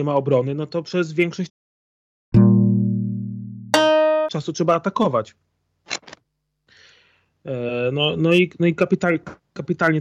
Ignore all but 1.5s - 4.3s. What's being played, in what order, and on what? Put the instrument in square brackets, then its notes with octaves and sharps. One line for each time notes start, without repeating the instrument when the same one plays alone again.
[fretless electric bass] A#2 G3
[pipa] D#4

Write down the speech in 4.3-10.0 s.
czasu trzeba atakować. E, no, no i, no i kapital, kapitalnie